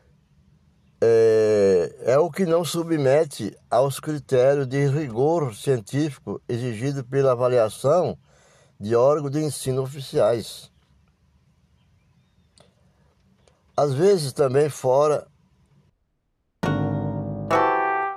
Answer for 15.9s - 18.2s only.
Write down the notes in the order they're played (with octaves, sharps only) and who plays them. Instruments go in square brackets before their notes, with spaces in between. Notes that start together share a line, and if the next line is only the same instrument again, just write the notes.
[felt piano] G#1 D3 [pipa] F#4 A#4
[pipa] E3 F#4 A4 [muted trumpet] G4 [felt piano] C5 C#6 E6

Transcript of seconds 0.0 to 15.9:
É, é o que não submete aos critérios de rigor científico exigido pela avaliação de órgãos de ensino oficiais. Às vezes também fora,